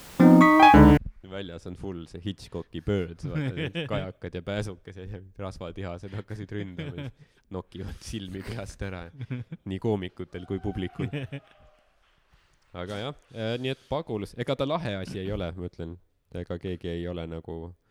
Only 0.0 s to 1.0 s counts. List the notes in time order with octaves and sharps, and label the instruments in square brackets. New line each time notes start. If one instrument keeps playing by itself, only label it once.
[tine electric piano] F3 B3 C4 [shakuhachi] D#4
[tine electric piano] C#6 D#6 B6
[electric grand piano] G5 G#5
[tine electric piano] C#2 G#3 B5 [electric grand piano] D3 [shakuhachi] D#4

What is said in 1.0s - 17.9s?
väljas on full see Hitchcocki Birds, vaata kajakad ja pääsukesed ja rasvatihased hakkasid ründama, nokivad silmi peast ära, nii koomikutel kui publikul. Aga jah, nii et pagulus, ega ta lahe asi ei ole, ma ütlen, ega keegi ei ole nagu,